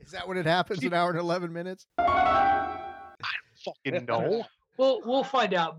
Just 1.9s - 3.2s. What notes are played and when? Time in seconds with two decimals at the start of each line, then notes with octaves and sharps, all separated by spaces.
1.98 F5
2.07 C#6
2.16 F#5
2.25 E5
2.34 G5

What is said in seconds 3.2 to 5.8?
I fucking no. Well, we'll find out.